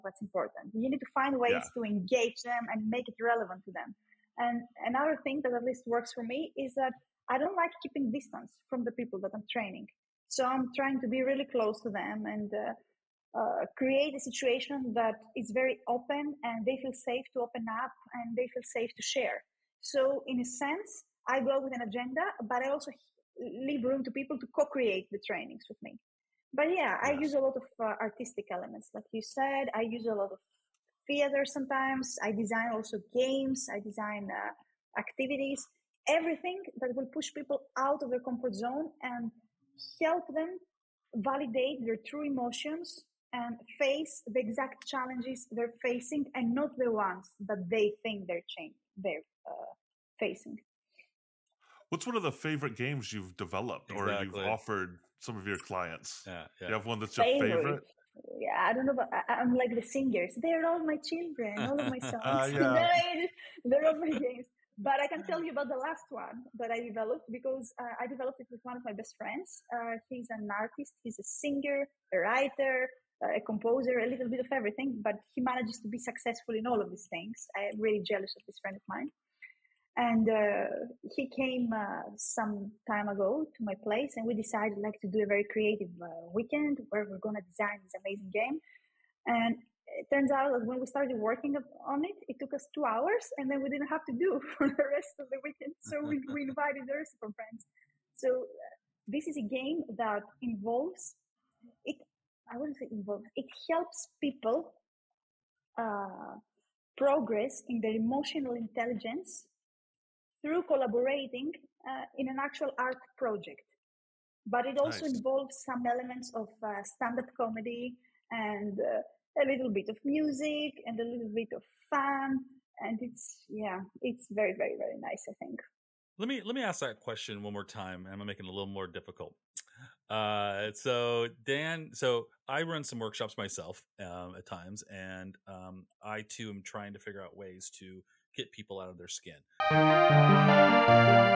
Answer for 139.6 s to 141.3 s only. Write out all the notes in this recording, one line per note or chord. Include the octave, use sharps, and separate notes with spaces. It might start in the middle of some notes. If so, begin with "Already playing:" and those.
Already playing: D#5 G5
D#3
F4
D3
G3
G5
D4 D5 F5
A#3
A#2 D5 F5
G3